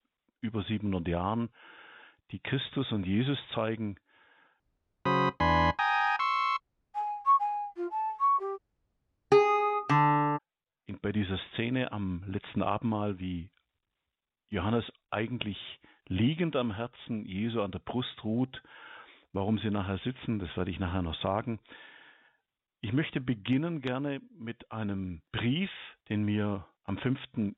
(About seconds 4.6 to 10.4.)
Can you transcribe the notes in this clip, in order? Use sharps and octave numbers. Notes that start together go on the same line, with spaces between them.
C#3 F#3 C5 B5 D#6
E2 D4 G#5 B5 C6
G5 G#5 A#5 D#6
C6 C#6 E6
G#5
C#6
G#5
F4
A5
C#6
G4
G#4
D3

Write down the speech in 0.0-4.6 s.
über 700 Jahren, die Christus und Jesus zeigen,